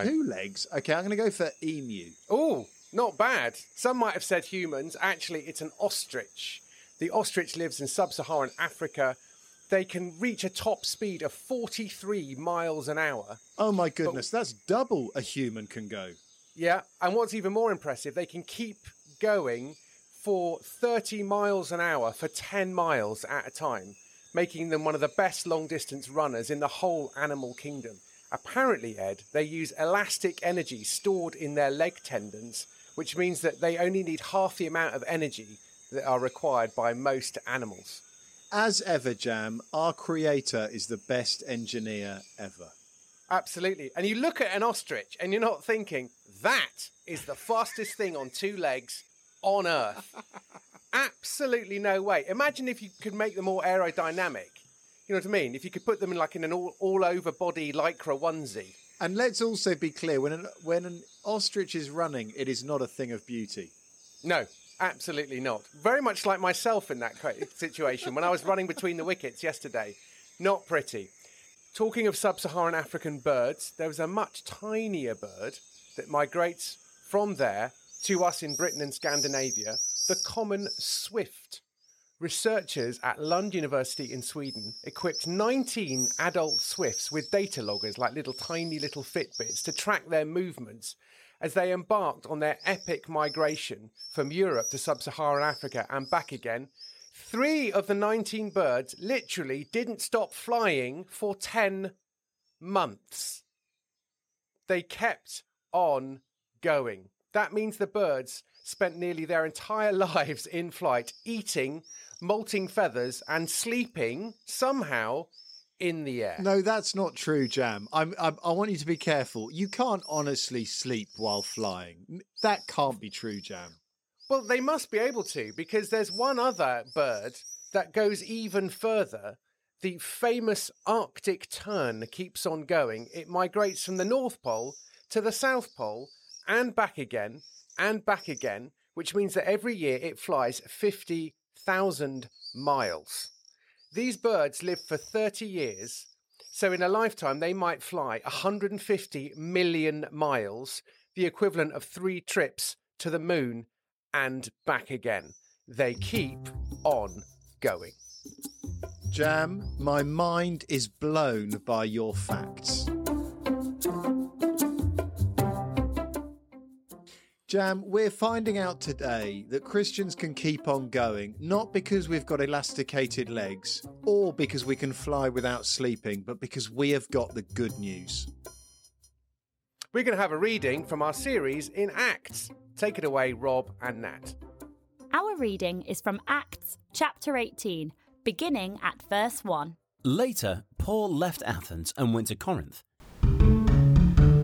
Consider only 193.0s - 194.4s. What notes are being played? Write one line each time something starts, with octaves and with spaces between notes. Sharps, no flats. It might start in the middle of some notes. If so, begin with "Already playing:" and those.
C3
A3
C#3
F3
D3